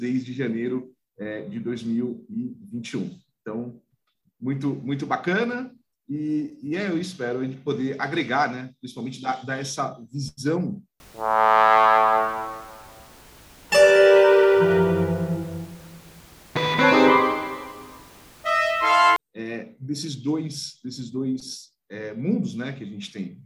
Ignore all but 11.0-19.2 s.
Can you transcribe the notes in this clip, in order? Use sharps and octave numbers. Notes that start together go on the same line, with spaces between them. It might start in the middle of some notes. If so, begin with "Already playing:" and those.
A2
G4 A#4 B4 D5 A5
F#2 E3 F3
D#2 B4
C4 B4 C#5 A5
D#4 G4 G#4
B5 C6 D6
D#5 E5
E4 A4 F5 C6